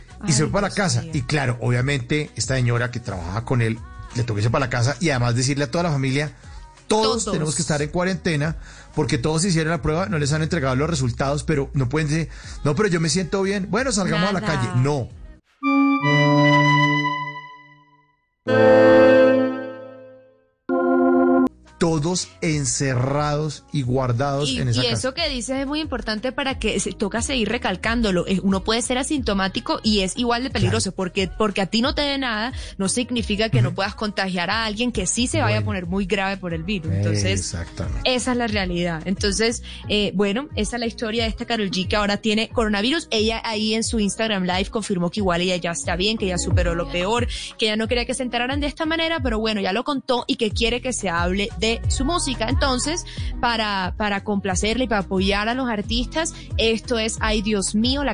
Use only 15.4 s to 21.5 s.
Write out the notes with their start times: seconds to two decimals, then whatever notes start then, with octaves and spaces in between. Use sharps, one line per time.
15.63 C#4 D6
16.02 D3 B5
18.48 A2 C4
20.69 C4 F4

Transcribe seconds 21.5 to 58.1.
Todos encerrados y guardados Y, en esa y casa. eso que dices es muy importante para que se, toca seguir recalcándolo. Uno puede ser asintomático y es igual de peligroso porque porque a ti no te dé nada no significa que no puedas contagiar a alguien que sí se vaya a poner muy grave por el virus. Entonces, esa es la realidad. Entonces, eh, bueno, esa es la historia de esta Carol G que ahora tiene coronavirus. Ella ahí en su Instagram Live confirmó que igual ella ya está bien, que ya superó lo peor, que ella no quería que se enteraran de esta manera, pero bueno, ya lo contó y que quiere que se hable de su música. Entonces, para, para complacerle y para apoyar a los artistas, esto es Ay Dios mío, la